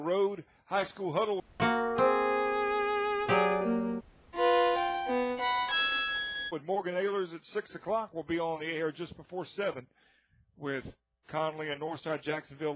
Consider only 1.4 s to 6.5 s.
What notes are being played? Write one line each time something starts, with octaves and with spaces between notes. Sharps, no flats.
A#3 F#4
C4 G#4
F#3 G4 G#4 D5
A#3
F4 B4
G5
B3
F#5 B5
E6 G#6
G#6